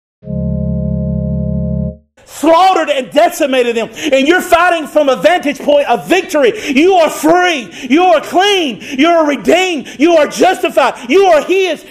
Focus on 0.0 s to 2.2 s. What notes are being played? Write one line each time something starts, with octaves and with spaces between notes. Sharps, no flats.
D2 C#3 F3 G#3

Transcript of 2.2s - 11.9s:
slaughtered and decimated them. And you're fighting from a vantage point of victory. You are free. You are clean. You are redeemed. You are justified. You are His.